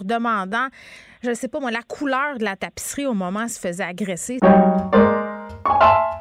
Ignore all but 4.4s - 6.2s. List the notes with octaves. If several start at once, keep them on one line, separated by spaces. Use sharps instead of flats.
F#3 G3 D#4 F#4 C#5 G5
G#3 A#4 C5 D5
G#5 C#6
E5 G#5 A5 C6 F6